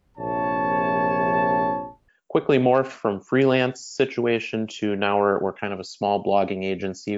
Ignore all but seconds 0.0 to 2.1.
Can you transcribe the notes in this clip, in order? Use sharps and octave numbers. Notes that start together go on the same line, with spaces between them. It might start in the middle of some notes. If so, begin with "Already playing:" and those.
A#1 C3 C#5 A5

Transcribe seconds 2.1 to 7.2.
quickly morphed from freelance situation to now we're, we're kind of a small blogging agency